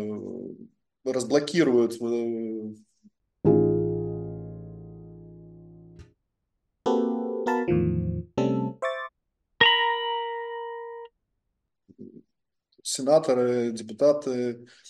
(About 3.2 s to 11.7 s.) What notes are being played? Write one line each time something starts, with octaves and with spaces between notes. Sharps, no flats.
A1 D#4 F4 G#4
A#3 C4 F#4 G4 A4 B4
B3 F#4 A#4 F5 A5 B5
E2 A2 D#3 F3
C3 G3 A3 C4 C#4 A4
C5 E5 C#6 D6 A6
A#4 A#5 B5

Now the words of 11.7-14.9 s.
сенаторы, депутаты